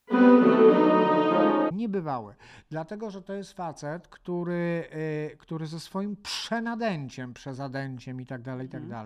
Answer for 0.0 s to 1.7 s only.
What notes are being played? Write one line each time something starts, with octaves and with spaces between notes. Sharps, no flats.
G3 B3 C4 B4
D#3 F#3 A3 B3 A4
F#3 B3 D4 D#4
D3 F3 A3
F3 G#3 C#4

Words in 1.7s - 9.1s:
Niebywały. Dlatego, że to jest facet, który, yy, który ze swoim przenadęciem, przezadęciem i tak dalej, i tak Mhm.